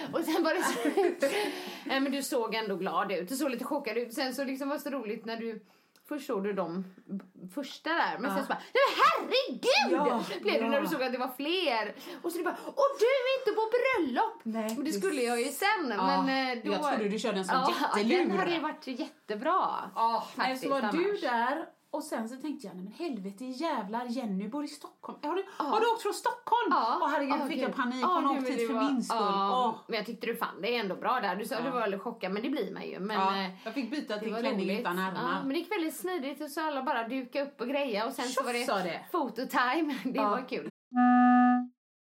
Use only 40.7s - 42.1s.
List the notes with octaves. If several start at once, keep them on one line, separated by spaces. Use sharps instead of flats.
B3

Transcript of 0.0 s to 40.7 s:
och sen var det slut. Men du såg ändå glad ut. Du såg lite chockad ut. Sen så liksom var det så roligt när du Först såg du de första där, men sen så bara Nej men herregud! Ja, blev det när ja. du såg att det var fler. Och så du bara Åh du är inte på bröllop! Nej, men det skulle jag ju sen. Ja, men, eh, då, jag trodde du körde en sån ja, jättelur. den hade ju varit jättebra. Ja, faktiskt, så var du annars. där och sen så tänkte jag, nej men helvete jävlar, Jenny bor i Stockholm. Har du, har du åkt från Stockholm? Ja. Åh herregud, Ja, fick jag panik. Hon har åkt hit för var- min skull. Ja, Åh. Men jag tyckte du fann det ändå bra där. Du sa du var väldigt chockad, men det blir man ju. Men, eh, jag fick byta det till klänning utan ärmar. men det gick väldigt smidigt och så alla bara duka upp och greja och sen så Tjoff, var det, det. fototime. Det var kul.